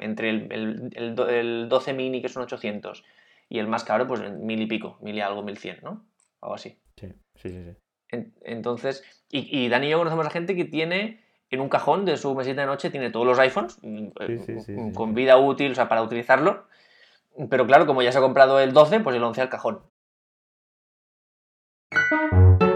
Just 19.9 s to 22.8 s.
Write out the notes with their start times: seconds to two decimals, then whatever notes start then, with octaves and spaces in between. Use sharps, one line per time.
21.92 F#6 B6 C#7
22.11 D#4
22.32 F#2
22.61 F#3 A4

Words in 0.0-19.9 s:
Entre el, el, el, 12 mini, que son 800, y el más caro, pues mil y pico, mil y algo, 1100, ¿no? Algo así. Sí, sí, sí. entonces, y, Dani y yo conocemos a gente que tiene en un cajón de su mesita de noche, tiene todos los iPhones mm, eh, con vida útil, o sea, para utilizarlo. Pero claro, como ya se ha comprado el 12, pues el 11 al cajón.